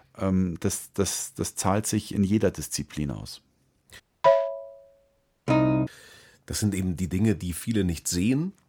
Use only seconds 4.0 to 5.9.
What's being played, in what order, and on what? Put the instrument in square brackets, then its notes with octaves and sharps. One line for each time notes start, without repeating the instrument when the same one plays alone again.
[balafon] C#5 E5 B5
[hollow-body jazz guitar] C2 D#4